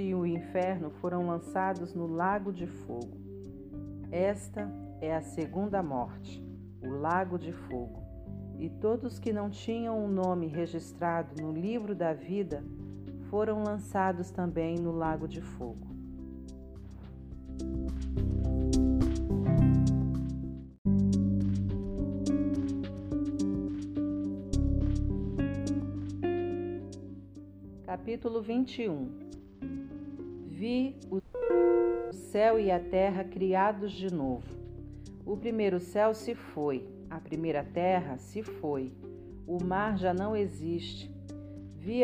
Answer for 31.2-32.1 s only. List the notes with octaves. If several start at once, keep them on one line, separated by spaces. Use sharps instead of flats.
B4
A#4
F4